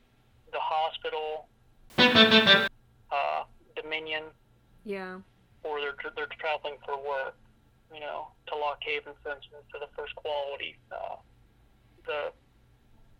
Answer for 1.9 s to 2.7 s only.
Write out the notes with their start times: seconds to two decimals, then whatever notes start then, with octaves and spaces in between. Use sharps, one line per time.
1.99 B3
2.16 A3
2.31 A3
2.47 G3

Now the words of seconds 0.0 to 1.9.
the hospital,